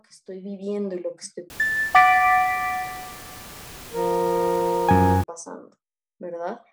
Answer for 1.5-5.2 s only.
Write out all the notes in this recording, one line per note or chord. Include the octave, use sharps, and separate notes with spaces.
A6
F#5 D6 A6 B6 D7
F3 A#4
F#2 G#5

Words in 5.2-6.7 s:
pasando, ¿verdad?